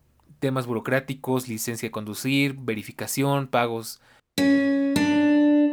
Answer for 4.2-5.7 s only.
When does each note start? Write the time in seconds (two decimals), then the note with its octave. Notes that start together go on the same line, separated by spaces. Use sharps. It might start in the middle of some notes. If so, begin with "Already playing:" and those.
4.38 C#4
4.96 D4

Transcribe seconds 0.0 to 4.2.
temas burocráticos, licencia de conducir, verificación, pagos